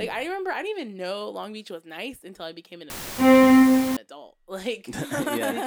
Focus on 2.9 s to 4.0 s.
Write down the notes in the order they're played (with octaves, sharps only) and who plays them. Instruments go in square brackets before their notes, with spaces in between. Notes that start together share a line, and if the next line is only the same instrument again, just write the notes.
[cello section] C4